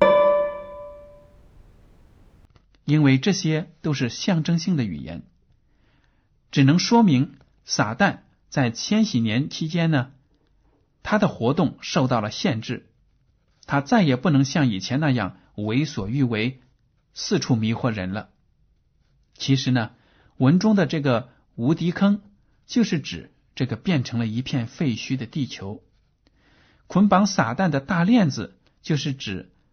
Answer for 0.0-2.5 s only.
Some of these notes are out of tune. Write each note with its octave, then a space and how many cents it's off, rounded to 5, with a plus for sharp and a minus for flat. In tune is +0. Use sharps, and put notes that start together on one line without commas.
D5 -10 B5 +25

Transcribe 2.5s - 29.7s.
因为这些都是象征性的语言，只能说明撒旦在千禧年期间呢，他的活动受到了限制，他再也不能像以前那样为所欲为，四处迷惑人了。其实呢，文中的这个无敌坑，就是指这个变成了一片废墟的地球；捆绑撒旦的大链子，就是指